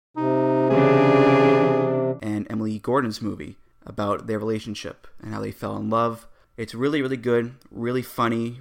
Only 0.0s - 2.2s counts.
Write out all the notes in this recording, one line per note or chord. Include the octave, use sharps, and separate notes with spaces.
C3 D#4
C#3 E3 D4 G#4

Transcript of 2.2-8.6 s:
and Emily Gordon's movie about their relationship and how they fell in love. It's really, really good, really funny,